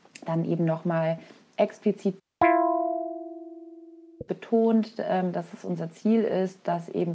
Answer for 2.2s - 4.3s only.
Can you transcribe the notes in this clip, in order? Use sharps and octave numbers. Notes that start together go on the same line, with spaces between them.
E4 F4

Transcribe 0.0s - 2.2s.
dann eben nochmal explizit